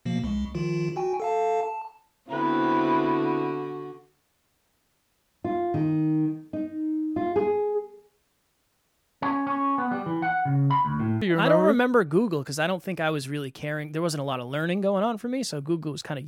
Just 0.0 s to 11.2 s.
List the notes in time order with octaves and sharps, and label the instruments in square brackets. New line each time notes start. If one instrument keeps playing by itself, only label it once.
[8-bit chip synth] B2 F3 A#3
C2 G#3
D#3 F3 F4
F#4 G5 G#5
A4 F5 A5
A5
[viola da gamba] D3 F#4 [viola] B3 B4 [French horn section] C4 E4
[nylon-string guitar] F4
D#3
D#4
F4
G#4
[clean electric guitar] C#4
C#4
B3
G3
E3
F#5
C#3
B5
D2
A2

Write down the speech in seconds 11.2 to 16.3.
You remember? I don't remember Google because I don't think I was really caring. There wasn't a lot of learning going on for me, so Google was kind of